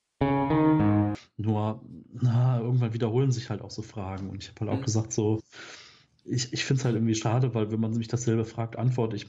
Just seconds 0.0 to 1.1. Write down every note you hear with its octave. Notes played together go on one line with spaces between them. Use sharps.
C#3
D#3
G#2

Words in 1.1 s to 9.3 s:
nur na, irgendwann wiederholen sich halt auch so Fragen und ich habe halt mhm. auch gesagt so, ich, ich finde es halt irgendwie schade, weil wenn man mich dasselbe fragt, antworte ich